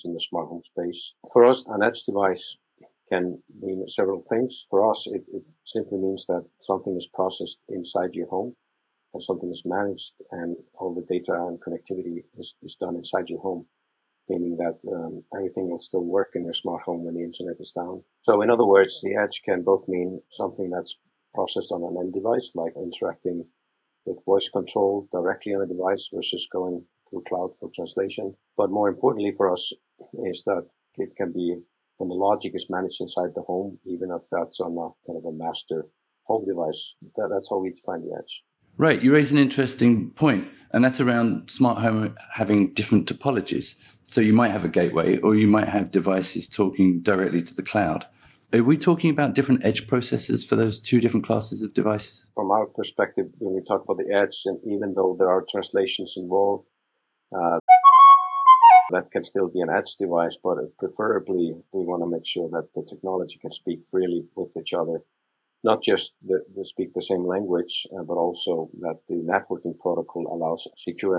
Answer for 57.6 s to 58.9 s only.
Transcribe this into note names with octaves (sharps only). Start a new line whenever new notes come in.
F#5
C#6
C6
C#6
C6
A#5
F#5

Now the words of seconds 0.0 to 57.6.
in the smart home space. For us, an edge device can mean several things. For us, it, it simply means that something is processed inside your home and something is managed and all the data and connectivity is, is done inside your home, meaning that um, everything will still work in your smart home when the internet is down. So in other words, the edge can both mean something that's processed on an end device, like interacting with voice control directly on a device versus going through cloud for translation. But more importantly for us is that it can be when the logic is managed inside the home, even if that's on a kind of a master home device. That, that's how we define the edge. Right, you raise an interesting point, and that's around smart home having different topologies. So you might have a gateway, or you might have devices talking directly to the cloud. Are we talking about different edge processors for those two different classes of devices? From our perspective, when we talk about the edge, and even though there are translations involved, uh,